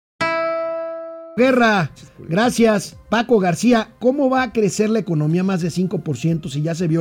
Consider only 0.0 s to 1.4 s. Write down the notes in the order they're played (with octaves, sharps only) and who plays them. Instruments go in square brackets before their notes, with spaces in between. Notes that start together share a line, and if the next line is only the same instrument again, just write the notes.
[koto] E4